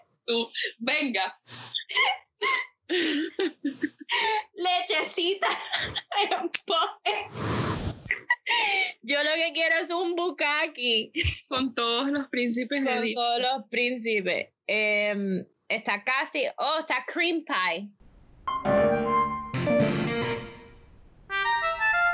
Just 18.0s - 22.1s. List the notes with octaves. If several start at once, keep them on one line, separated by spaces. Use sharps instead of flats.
C6
C#2 G2 D5
D2 A#3
G5
C6
C3 F3
A#3 D4 D5
G2 D3 F3 A3
A#3
B2 A#4 B5
G4
A#5
E5
A5
F5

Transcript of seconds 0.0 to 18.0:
Tú, Venga. lechecita en pote. Yo lo que quiero es un bukaki Con todos los príncipes de con todos los príncipes. Em, está Cassie, oh, está Cream Pie.